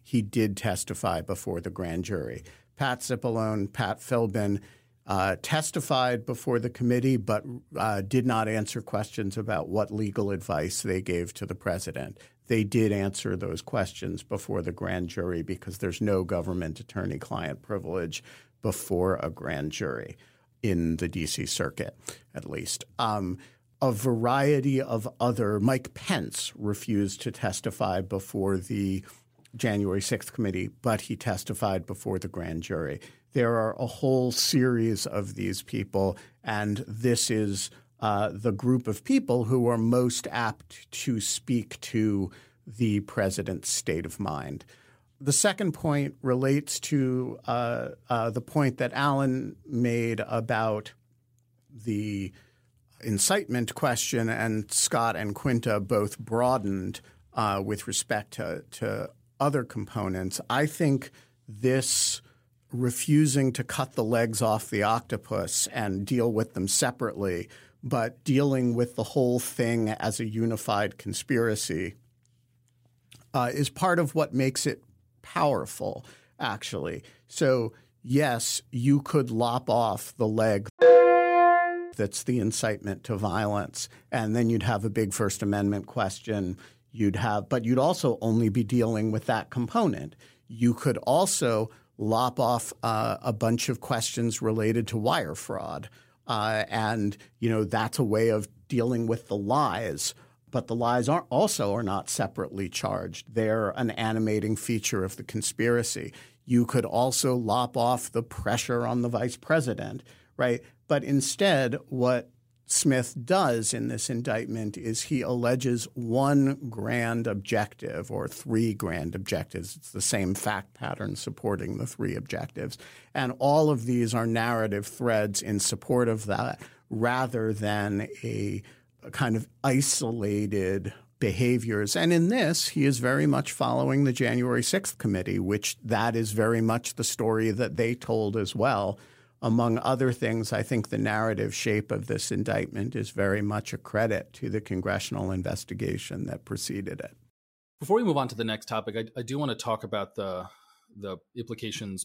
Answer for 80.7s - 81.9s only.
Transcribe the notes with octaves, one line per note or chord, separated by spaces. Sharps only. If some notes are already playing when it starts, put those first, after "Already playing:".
F4 B4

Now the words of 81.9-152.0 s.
that's the incitement to violence, and then you'd have a big First Amendment question. You'd have, but you'd also only be dealing with that component. You could also lop off uh, a bunch of questions related to wire fraud. Uh, and, you know, that's a way of dealing with the lies. But the lies are also are not separately charged. They're an animating feature of the conspiracy. You could also lop off the pressure on the vice president, right? But instead, what Smith does in this indictment is he alleges one grand objective or three grand objectives. It's the same fact pattern supporting the three objectives. And all of these are narrative threads in support of that rather than a, a kind of isolated behaviors. And in this, he is very much following the January 6th committee, which that is very much the story that they told as well among other things, I think the narrative shape of this indictment is very much a credit to the congressional investigation that preceded it. Before we move on to the next topic, I, I do want to talk about the the implications